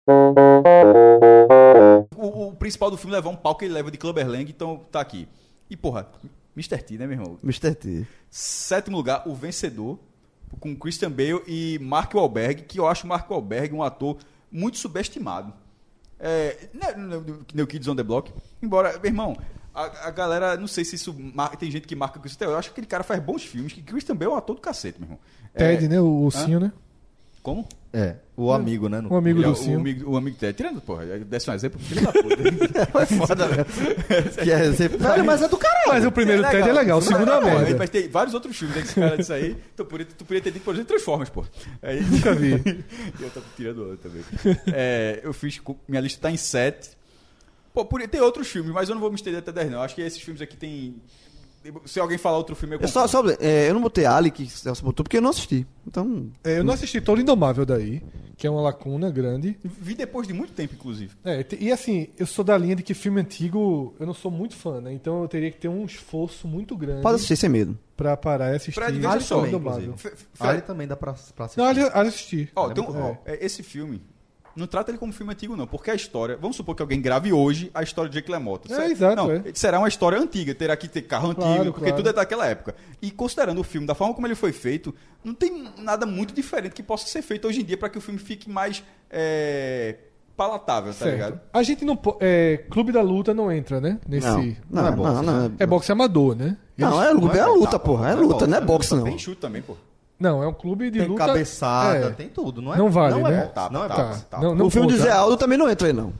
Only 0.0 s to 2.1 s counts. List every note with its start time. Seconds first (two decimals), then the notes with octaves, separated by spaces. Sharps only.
0.08 C#3
0.36 C#3
0.65 F3
0.83 G#2
0.94 A#2
1.22 A#2
1.50 C3
1.74 A#2
1.79 G#2